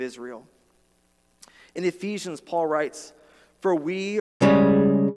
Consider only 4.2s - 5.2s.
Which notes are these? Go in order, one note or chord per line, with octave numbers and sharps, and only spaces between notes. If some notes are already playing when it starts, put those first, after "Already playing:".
C#3 G3 G#3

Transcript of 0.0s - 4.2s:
Israel. In Ephesians, Paul writes, For we